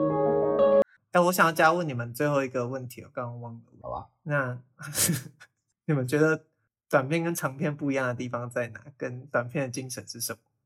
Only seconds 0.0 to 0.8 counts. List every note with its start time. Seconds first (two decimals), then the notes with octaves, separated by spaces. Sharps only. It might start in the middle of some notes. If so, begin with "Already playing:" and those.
Already playing: D#3 D#4 C#5
0.10 G#4
0.26 A#3
0.42 D#4
0.59 G#3 C#5